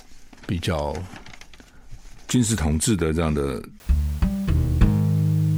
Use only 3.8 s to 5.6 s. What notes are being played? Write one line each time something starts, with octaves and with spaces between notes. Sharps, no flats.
D2
G3
E1 D#2
G#2 D#3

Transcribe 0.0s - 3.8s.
比较军事统治的这样的